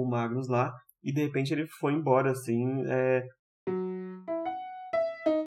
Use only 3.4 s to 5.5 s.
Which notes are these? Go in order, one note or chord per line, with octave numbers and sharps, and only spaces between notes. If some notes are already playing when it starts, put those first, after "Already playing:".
F#3
E4
F#5
E5
D#4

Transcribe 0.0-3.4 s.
o Magnus lá, e de repente ele foi embora, assim, é,